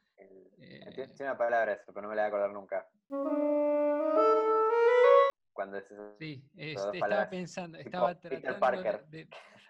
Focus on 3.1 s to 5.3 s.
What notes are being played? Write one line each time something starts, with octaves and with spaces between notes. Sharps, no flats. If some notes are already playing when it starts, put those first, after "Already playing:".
C#4
D#4
D4
D#4
A4
A4
A#4
B4
C#5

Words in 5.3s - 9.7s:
Cuando es eso. Sí, este, estaba palabras, pensando, tipo estaba Peter tratando Parker. de,